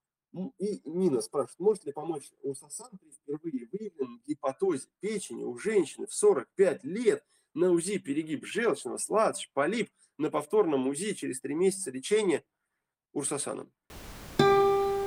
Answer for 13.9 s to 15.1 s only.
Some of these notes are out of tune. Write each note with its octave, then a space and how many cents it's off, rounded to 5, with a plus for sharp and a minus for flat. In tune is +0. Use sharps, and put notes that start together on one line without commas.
G4 +20 D6 +0